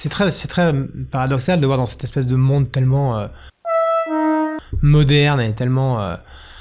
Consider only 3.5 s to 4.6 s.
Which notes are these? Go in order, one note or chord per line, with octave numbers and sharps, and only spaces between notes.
E5
D#4